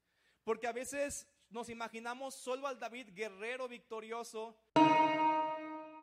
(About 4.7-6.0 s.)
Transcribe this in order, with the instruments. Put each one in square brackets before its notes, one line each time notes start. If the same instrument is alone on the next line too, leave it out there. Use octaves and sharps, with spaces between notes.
[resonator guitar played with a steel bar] D#4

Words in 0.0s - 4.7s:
Porque a veces nos imaginamos solo al David guerrero victorioso,